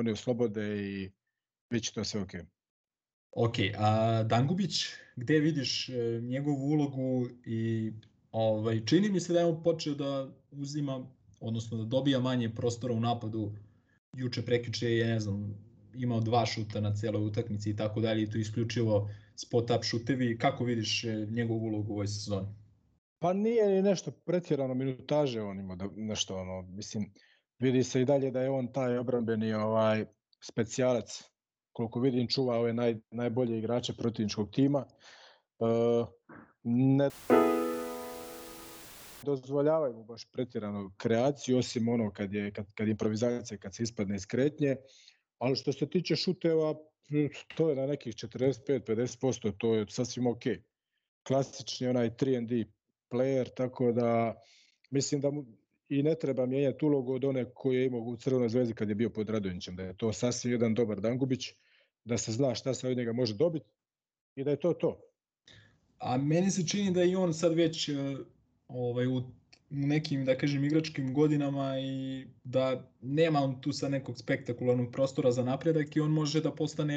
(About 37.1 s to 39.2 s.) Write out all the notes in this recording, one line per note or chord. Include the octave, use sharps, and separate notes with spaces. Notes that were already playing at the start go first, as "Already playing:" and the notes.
B3 E4 G#4 A4 B4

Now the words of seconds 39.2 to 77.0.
dozvoljavaju mu baš pretjerano kreaciju, osim ono kad je kad, kad improvizacija, kad se ispadne iz kretnje, ali što se tiče šuteva, to je na nekih 45-50%, to je sasvim ok. Klasični onaj 3D player, tako da mislim da mu i ne treba mijenjati ulogu od one koje je imao u Crvenoj zvezdi kad je bio pod Radonjićem, da je to sasvim jedan dobar Dangubić, da se zna šta se od njega može dobiti i da je to to. A meni se čini da i on sad već e, ovaj, u nekim, da kažem, igračkim godinama i da nema on tu sa nekog spektakularnog prostora za napredak i on može da postane